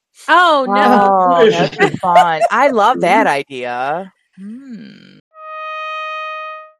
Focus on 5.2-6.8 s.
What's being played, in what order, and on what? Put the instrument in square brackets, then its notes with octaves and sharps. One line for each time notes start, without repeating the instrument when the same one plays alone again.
[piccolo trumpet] D#5